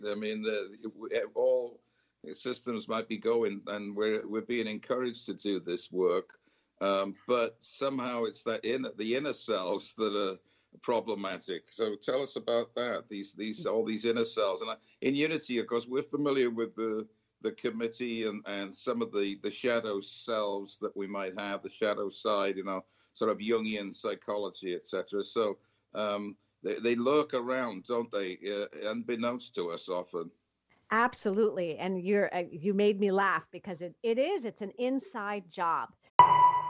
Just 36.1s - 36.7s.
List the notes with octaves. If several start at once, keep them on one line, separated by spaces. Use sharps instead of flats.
B5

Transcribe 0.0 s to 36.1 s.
I mean, the, all systems might be going, and we're we're being encouraged to do this work, um, but somehow it's that inner the inner selves that are problematic. So tell us about that. These these all these inner cells, and in Unity, of course, we're familiar with the the committee and and some of the the shadow selves that we might have, the shadow side, you know sort of Jungian psychology, etc. So um, they, they lurk around, don't they, uh, unbeknownst to us often. Absolutely. And you're uh, you made me laugh because it, it is it's an inside job.